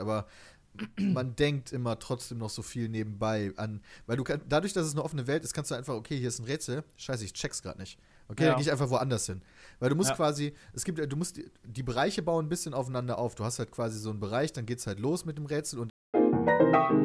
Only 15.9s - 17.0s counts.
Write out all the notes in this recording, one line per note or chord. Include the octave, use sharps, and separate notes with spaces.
A#3 C4 D#4 F4 G#4
E2 A#3
B4 D5 A#5 A#6
C3 D#3 E3 D#4 A#4 C5
E5 G5 C#6 D#6
C3 D#3 G#3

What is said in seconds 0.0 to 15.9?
Aber man denkt immer trotzdem noch so viel nebenbei an. Weil du kann, dadurch, dass es eine offene Welt ist, kannst du einfach, okay, hier ist ein Rätsel. Scheiße, ich check's gerade nicht. Okay, Ja. dann gehe ich einfach woanders hin. Weil du musst Ja. quasi, es gibt, du musst die, die Bereiche bauen ein bisschen aufeinander auf. Du hast halt quasi so einen Bereich, dann geht's halt los mit dem Rätsel und